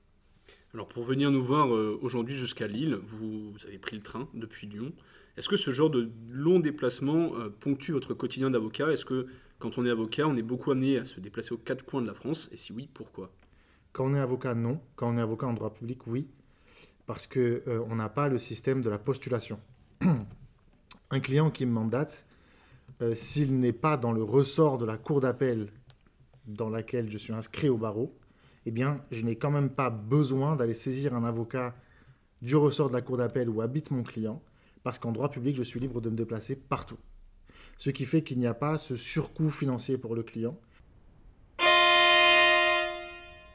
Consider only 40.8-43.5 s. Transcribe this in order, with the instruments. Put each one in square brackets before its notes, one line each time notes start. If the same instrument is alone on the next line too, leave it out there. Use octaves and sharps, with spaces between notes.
[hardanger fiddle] F4 D#5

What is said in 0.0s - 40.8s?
Alors pour venir nous voir euh, aujourd'hui jusqu'à Lille, vous, avez pris le train depuis Lyon. Est-ce que ce genre de long déplacement euh, ponctue votre quotidien d'avocat? Est-ce que quand on est avocat, on est beaucoup amené à se déplacer aux quatre coins de la France? Et si oui, pourquoi? Quand on est avocat, non. Quand on est avocat en droit public, oui. Parce qu'on euh, n'a pas le système de la postulation. Un client qui me mandate, s'il n'est pas dans le ressort de la cour d'appel dans laquelle je suis inscrit au barreau, eh bien, je n'ai quand même pas besoin d'aller saisir un avocat du ressort de la cour d'appel où habite mon client, parce qu'en droit public, je suis libre de me déplacer partout. Ce qui fait qu'il n'y a pas ce surcoût financier pour le client,